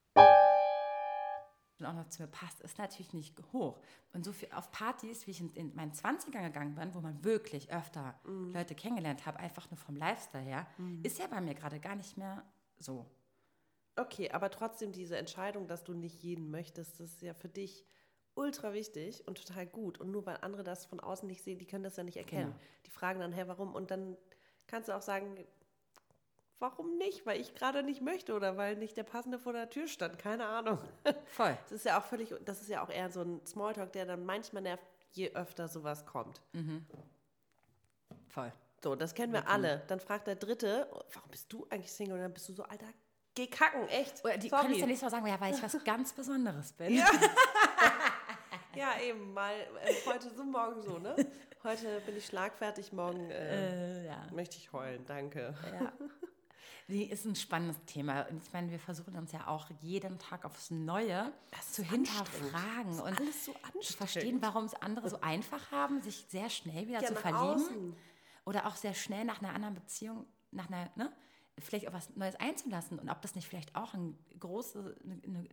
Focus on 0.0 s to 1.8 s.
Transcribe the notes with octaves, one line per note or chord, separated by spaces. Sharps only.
D5 G5 G#5